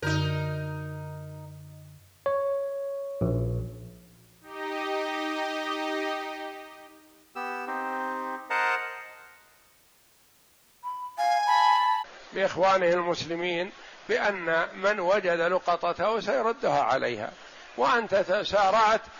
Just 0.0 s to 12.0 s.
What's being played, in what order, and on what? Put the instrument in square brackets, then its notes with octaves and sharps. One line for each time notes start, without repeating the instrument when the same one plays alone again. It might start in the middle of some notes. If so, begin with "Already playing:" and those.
[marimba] F#2 D3 G6 [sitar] D#4 A#4
[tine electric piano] C#5
A#1
[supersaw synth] D#4 G4 D#5
[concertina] B3 G4 E6
C4 D#4 G4
A#4 C5 D#5 F#5 A5 A#5
[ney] B5
[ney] F5 [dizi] G#5
[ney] A5 [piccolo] B5